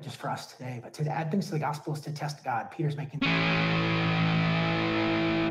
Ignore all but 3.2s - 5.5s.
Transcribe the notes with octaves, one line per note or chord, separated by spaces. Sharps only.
E3 C#4